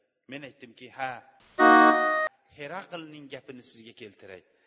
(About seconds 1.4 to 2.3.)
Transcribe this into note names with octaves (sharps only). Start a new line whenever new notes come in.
A#3 D#4 F#4 D#5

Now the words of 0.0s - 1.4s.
men aytdimki ha